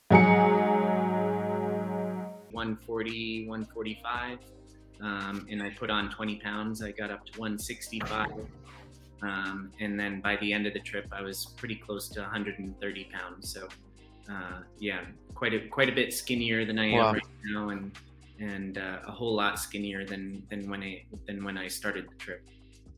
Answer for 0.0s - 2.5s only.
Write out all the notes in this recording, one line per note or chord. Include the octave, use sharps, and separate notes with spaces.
G#2 F#3 G#4 C#7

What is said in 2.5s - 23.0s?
140, 145, um, and I put on 20 pounds. I got up to 165, um, and then by the end of the trip, I was pretty close to 130 pounds. So uh, yeah, quite a quite a bit skinnier than I wow. am right now, and and uh, a whole lot skinnier than than when I than when I started the trip.